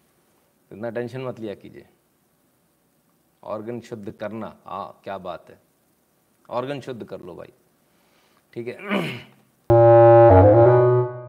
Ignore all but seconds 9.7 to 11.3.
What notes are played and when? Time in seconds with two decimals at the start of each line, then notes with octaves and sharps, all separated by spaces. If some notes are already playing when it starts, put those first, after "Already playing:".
Already playing: A#2
10.30 F#2
10.43 G#2
10.54 A#2
10.66 B2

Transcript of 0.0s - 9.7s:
इतना टेंशन मत लिया कीजिए। ऑर्गन शुद्ध करना हाँ क्या बात है। ऑर्गन शुद्ध कर लो भाई। ठीक है?